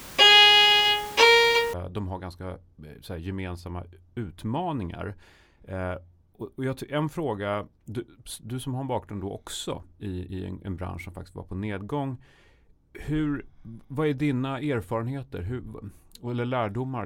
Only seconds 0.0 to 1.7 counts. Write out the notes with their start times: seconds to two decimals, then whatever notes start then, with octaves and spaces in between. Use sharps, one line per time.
0.18 G#4
1.17 A#4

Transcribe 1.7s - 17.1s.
de har ganska så här, gemensamma utmaningar. och jag, en fråga, du, du, som har en bakgrund då också i, i en, en bransch som faktiskt var på nedgång. Hur, vad är dina erfarenheter? Hur, eller lärdomar.